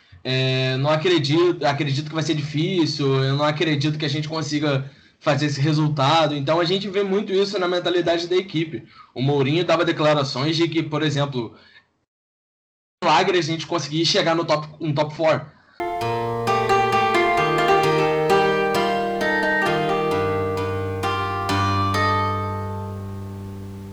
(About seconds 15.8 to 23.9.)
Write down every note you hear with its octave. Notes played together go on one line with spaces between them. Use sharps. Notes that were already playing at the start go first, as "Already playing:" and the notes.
Already playing: F4 A4
A#2
A3 G4
G4
A3 G4
F4
D#3 G4
F4
G4
D#3
A4
G3 G4
G3 F4
D#4 A4
D#4
G4
D#3 F4
G4
G2
G2
F4 G4
G2 D5
A4 D#5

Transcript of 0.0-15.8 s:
é, não acredito, acredito que vai ser difícil, eu não acredito que a gente consiga fazer esse resultado. Então a gente vê muito isso na mentalidade da equipe. O Mourinho dava declarações de que, por exemplo, milagre a gente conseguir chegar no top, no top 4.